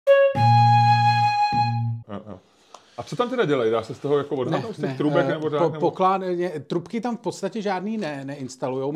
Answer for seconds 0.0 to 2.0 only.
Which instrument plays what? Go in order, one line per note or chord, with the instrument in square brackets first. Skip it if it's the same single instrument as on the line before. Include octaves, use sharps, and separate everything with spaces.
[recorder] C#5
[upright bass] A#2 F3 [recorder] G#5
[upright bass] A#2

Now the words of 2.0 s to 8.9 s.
jo, jo. A co tam teda dělají? Dá se z toho jako odhadnout, z těch trubek nebo tak? Po, nebo... Poklad, trubky tam v podstatě žádný ne, neinstalují.